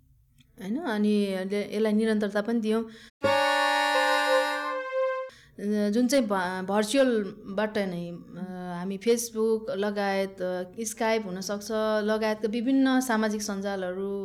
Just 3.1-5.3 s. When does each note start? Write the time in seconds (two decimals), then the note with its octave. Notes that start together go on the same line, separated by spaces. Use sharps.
3.24 D4 C#5 G#5 A#5 C#6
3.94 C5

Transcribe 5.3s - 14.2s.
जुन चाहिँ भ- भर्चुअलबाट नै हामी फेसबुक लगायत स्काइप हुनसक्छ लगायतका विभिन्न सामाजिक सञ्जालहरू